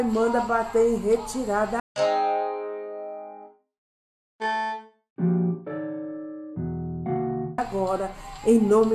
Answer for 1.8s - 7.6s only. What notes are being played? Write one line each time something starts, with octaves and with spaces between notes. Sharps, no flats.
G#3 C4 D#4
A3
F3 A#3 D4 F#4 G4
D#4 A4 C#5 D5
E2 B2 F#3
C2 D#3 A#3 F#4 F5 F#5